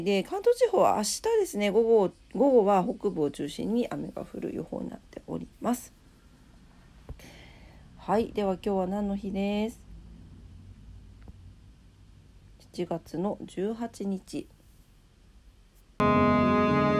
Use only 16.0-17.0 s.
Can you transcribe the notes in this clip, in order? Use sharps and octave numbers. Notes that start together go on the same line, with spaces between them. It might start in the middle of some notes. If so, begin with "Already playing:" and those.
Already playing: F#1 E2 G#3
E2
F#3
D3